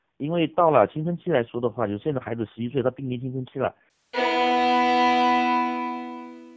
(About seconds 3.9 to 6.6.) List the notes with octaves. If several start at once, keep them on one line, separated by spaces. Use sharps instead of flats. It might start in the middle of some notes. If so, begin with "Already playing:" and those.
B3 E4